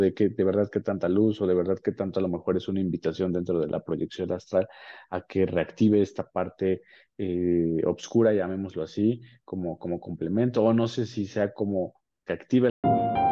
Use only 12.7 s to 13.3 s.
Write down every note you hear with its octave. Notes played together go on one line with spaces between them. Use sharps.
A2 F#3 A#3 F5
G5